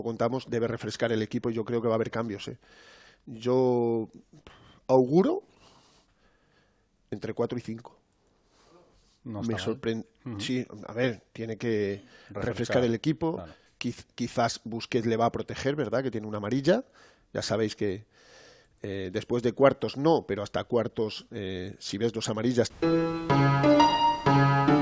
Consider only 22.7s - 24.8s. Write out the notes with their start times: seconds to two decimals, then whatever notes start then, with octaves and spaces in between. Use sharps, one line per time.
22.82 E3
23.30 C#3
23.63 D4
23.80 A#5
24.26 C#3
24.68 D3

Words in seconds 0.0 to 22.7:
contamos, debe refrescar el equipo y yo creo que va a haber cambios. ¿eh? Yo auguro entre cuatro y cinco. No me sorprende. Uh -huh. Sí, a ver, tiene que refrescar, refrescar el equipo. Claro. Quiz quizás Busquets le va a proteger, ¿verdad? Que tiene una amarilla. Ya sabéis que eh, después de cuartos no, pero hasta cuartos, eh, si ves dos amarillas,